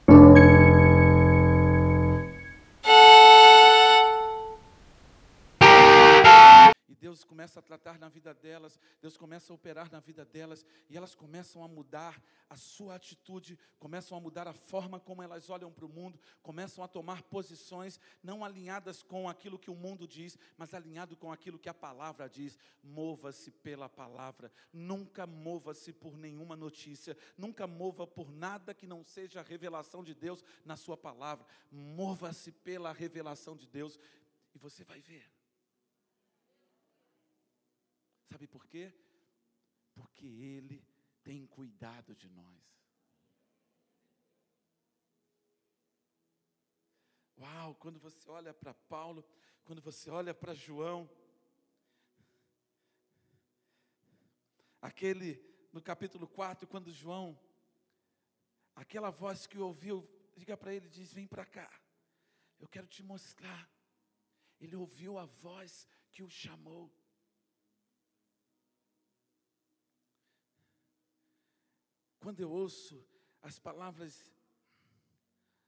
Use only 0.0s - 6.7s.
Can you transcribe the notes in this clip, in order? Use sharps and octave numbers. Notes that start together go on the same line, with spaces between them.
F1 D4 C#5
G#6 C#7
A4 F#5
G4 A#4
A4 F5